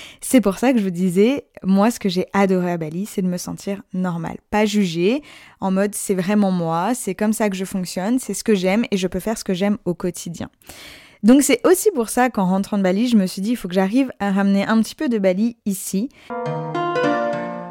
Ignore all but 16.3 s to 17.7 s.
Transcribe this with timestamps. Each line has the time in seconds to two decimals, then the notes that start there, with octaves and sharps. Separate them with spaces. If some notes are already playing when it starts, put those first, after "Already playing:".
Already playing: A#3 B3 B4
16.46 D#3
16.74 F4
16.95 B4
17.03 A#3 D4 D5
17.33 F3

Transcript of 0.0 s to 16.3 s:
C'est pour ça que je vous disais, moi ce que j'ai adoré à Bali, c'est de me sentir normal, pas jugé, en mode c'est vraiment moi, c'est comme ça que je fonctionne, c'est ce que j'aime et je peux faire ce que j'aime au quotidien. Donc c'est aussi pour ça qu'en rentrant de Bali, je me suis dit, il faut que j'arrive à ramener un petit peu de Bali ici.